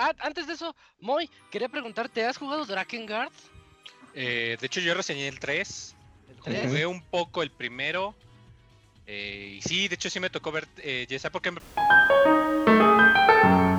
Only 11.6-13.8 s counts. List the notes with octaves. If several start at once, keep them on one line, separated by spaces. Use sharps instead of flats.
G#5
G6
C#5
D#4
A3
G#4
G6
G5
A4
F#2